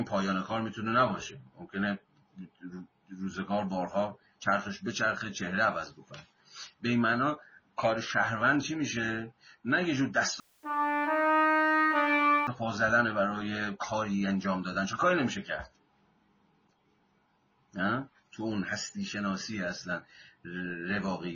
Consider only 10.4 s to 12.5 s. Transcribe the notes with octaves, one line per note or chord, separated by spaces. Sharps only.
D4
D#4
D4